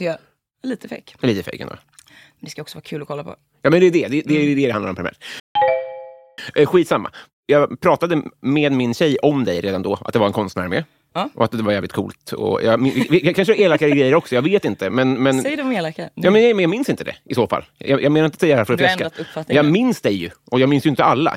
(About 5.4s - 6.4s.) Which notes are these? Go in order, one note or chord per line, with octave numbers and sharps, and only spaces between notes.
G#5
C5
E5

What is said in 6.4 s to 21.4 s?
Eh, skitsamma. Jag pratade med min tjej om dig redan då, att det var en konstnär med. Ja. Och att det var jävligt coolt. Och jag, jag, kanske elakare grejer också, jag vet inte. Men, men, Säg de elaka. ja, men, jag, jag minns inte det i så fall. Jag, jag menar inte att säga det här för att fläska. Jag minns dig ju, och jag minns ju inte alla.